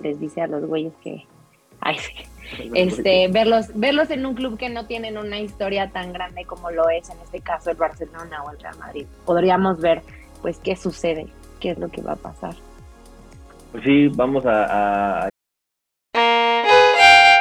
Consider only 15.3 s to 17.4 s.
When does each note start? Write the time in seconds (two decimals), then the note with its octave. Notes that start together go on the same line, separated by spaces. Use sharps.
16.14 A#3
16.65 G#4 B4
16.95 F5 G5